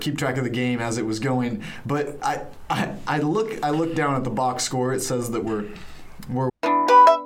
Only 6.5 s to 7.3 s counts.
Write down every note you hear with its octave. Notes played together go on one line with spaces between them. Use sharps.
E3 B3 D4
G4 B4
E5